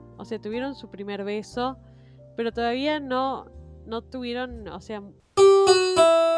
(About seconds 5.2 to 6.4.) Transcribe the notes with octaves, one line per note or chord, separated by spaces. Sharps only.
G4
F#4
E4